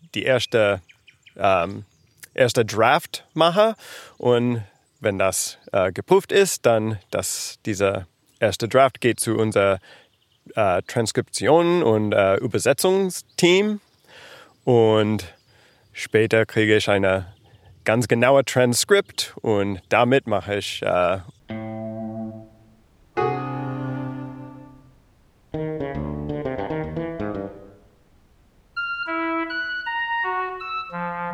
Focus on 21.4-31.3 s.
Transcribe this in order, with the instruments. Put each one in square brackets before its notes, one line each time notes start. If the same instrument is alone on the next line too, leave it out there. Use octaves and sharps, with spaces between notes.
[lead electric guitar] A2
[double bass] C3 D4 [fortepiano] F#4 G#4
[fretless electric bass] D#3
C#3
D2
D3
C3
G2
D#3
D#2
E3
G#2
G2
[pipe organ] F6
E4
F#6
A#5
F#4
E6
F3